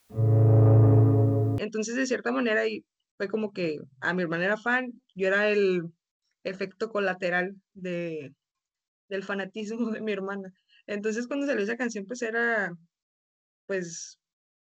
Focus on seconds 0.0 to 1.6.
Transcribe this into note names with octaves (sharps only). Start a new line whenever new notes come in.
A2 C#3